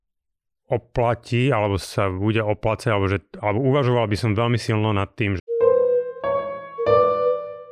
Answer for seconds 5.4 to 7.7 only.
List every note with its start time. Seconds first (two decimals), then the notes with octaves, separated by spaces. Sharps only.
5.48 A#4
5.61 B4 C5
6.24 C#5
6.78 A#4
6.86 B4 D5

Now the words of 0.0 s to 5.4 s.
oplatí, alebo sa bude oplácať, alebo, že, alebo uvažoval by som veľmi silno nad tým,